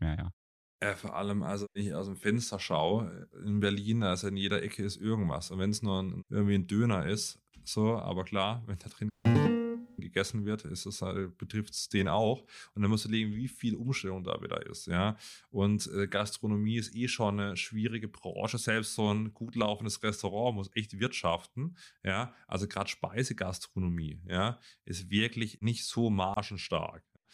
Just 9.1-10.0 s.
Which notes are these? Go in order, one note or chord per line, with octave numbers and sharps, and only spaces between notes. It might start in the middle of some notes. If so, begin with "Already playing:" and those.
A#2
D3
A#3